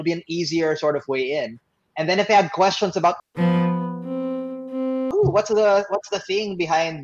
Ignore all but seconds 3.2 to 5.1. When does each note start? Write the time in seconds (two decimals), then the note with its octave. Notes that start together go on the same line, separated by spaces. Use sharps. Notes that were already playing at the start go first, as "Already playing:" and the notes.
3.36 F3 B3
4.04 C4
4.70 C4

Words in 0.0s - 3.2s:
be an easier sort of way in. And then if they had questions about,